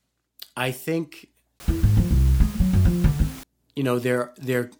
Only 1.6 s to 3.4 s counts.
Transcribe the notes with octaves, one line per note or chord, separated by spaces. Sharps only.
E2
G#2
F3
C2
G#3
F#3
F#2
F3
D3
C4